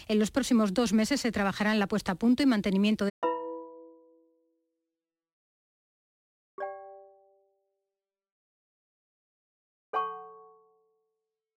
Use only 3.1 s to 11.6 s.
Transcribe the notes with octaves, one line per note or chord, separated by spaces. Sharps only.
E4 B4 E5 B5
G4 D5 G5
A4 C#5 F#5 A5 C#6